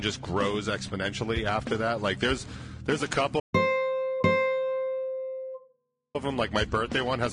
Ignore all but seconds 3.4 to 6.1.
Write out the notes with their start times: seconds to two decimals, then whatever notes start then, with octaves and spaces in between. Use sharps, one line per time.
3.54 C5
4.24 C5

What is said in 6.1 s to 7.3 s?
of them. Like my birthday one has